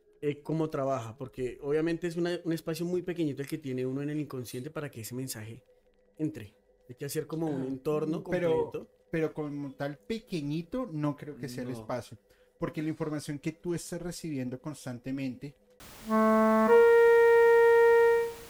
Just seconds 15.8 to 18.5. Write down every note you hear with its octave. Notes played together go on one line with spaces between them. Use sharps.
A3
A#4